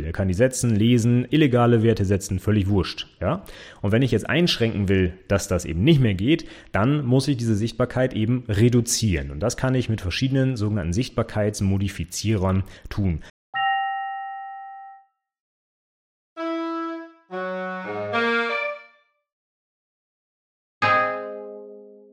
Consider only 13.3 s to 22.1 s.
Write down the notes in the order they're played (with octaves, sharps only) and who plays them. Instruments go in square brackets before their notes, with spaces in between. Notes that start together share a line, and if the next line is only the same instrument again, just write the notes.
[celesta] G5 E6 A#6 F7
[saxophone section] E4
F#3
G#2
A#3
D5
[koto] G#3 C4 G#4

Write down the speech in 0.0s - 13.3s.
Er kann die setzen, lesen, illegale Werte setzen, völlig wurscht. Ja? Und wenn ich jetzt einschränken will, dass das eben nicht mehr geht, dann muss ich diese Sichtbarkeit eben reduzieren. Und das kann ich mit verschiedenen sogenannten Sichtbarkeitsmodifizierern tun.